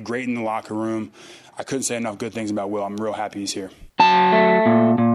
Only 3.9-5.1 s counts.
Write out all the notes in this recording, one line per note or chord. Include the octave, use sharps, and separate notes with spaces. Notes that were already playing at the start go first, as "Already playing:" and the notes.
F#3 A5
A3
A#2
A#2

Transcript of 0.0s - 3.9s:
great in the locker room. I couldn't say enough good things about Will. I'm real happy he's here.